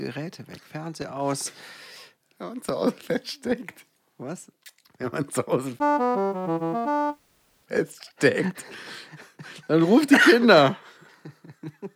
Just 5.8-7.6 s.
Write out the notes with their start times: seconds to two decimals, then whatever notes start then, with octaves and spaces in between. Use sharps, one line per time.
5.81 D4
5.99 B3
6.15 G3
6.33 F#3
6.47 E3
6.60 E3
6.73 A#3
6.86 D4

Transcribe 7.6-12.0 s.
feststeckt. Dann ruft die Kinder.